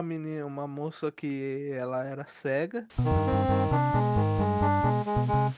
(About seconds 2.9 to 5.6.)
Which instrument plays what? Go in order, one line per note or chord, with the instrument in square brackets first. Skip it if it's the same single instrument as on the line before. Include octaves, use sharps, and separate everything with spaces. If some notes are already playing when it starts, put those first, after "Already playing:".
[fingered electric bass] B2
[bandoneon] D#3
[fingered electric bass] F2
G2
[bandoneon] C4
[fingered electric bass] G2
[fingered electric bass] G2 [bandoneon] D#3
[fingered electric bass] C3 [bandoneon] D4
[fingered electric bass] B2 [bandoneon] G#3
[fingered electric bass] G#2 [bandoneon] D#3
[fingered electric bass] G2 [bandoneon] G#3
[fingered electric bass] G2 [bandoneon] D4
[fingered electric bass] B2 [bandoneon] G#3
[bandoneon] G#3
[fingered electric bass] B2
[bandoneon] G#3
[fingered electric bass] C3